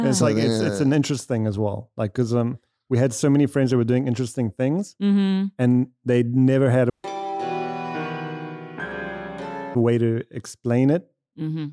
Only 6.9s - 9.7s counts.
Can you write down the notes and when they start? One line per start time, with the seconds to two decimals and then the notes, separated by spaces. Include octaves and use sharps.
7.04 G3 E4 D6
7.39 B2 E3 F#4 B4 C#5
7.95 D#3
8.78 C#2 C#3 F3 G3 G6 G#6
9.38 C#3 A4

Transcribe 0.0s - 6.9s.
And it's like it's, it's an interest thing as well. Like because um we had so many friends that were doing interesting things mm-hmm, and they never had